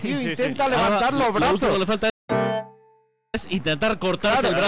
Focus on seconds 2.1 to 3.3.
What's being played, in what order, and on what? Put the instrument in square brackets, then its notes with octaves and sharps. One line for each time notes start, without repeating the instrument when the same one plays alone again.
[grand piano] C3 G3 A#3 [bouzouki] A3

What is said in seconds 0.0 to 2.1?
tío intenta levantar los lo- Lo último que brazos. le falta